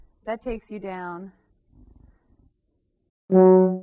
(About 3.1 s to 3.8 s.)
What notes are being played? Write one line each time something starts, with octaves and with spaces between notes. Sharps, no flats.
F#3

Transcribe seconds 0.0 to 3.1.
that takes you down